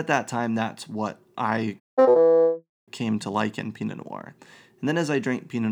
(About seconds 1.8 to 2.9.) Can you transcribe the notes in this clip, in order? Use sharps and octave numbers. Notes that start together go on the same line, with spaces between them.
C4
B2
E3